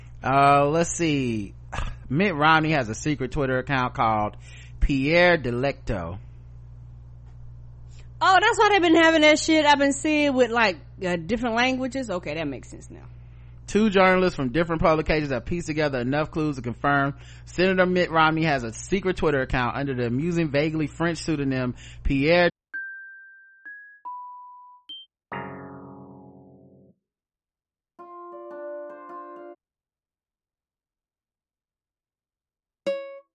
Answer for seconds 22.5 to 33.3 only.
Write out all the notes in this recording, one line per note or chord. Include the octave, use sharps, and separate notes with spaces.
G6
G#6
B5
G7
C2 F#2 C#3 A#5
F4
D5
D4
C5
F4
F5
C#5